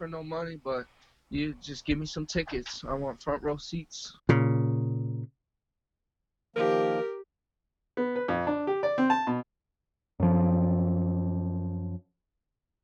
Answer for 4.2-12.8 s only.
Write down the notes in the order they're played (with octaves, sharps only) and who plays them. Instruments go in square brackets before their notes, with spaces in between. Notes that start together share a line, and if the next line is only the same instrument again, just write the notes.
[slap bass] A#2 C#3
[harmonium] D#3 F3 A#3 [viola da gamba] G4 [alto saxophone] A#4
[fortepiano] B3
B4
F2
D4
G4
D5
C4
A5
B2
[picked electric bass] F#2 F3